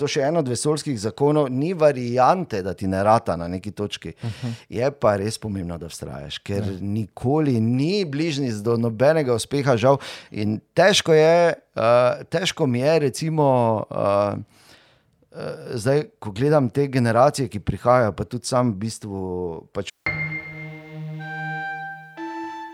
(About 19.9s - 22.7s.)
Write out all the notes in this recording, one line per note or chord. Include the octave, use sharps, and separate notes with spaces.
D#3 C7
G5
E4 A5